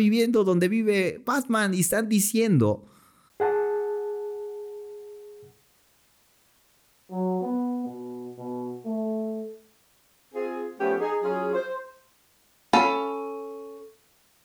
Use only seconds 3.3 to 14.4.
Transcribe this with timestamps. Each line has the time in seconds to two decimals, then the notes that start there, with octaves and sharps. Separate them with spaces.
3.40 G#4 F#5 A5
7.11 F#3
7.42 B3
7.86 B2
8.38 B2
8.85 A3
10.34 C4 F4 G#4
10.80 F3 A3 B3 C#4 G4
10.99 D#4 G#4
11.23 F#3 C#4 F4 G#4
11.54 C5
12.73 C#4 A4 F5 B5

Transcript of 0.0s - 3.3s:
viviendo donde vive Batman y están diciendo